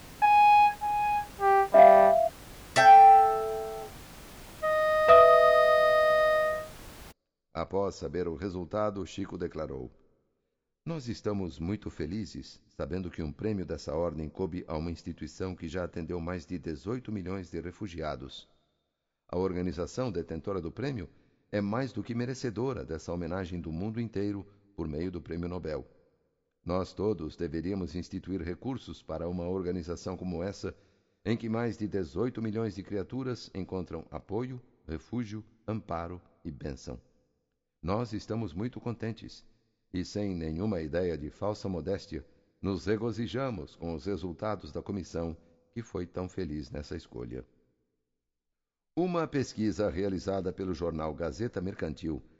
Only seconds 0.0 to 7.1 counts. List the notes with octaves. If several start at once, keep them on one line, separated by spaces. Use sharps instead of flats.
G#5
G#5
G4
G3 E5 F5
A4 E5 G5
D#5
B4 E5 D#6